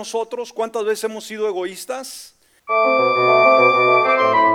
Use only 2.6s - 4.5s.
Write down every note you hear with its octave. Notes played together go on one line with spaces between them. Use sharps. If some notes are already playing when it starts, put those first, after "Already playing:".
A3 D6
C4
B2
B2
A3
C4
B2
B2
A3
C4 D6
A2 C6
A2 B5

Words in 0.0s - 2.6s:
nosotros. ¿Cuántas veces hemos sido egoístas?